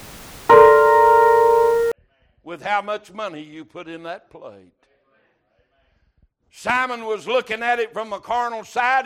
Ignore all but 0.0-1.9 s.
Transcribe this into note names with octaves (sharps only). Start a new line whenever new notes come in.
A4 A#4 D5 C6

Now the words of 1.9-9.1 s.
with how much money you put in that plate. Simon was looking at it from a carnal side.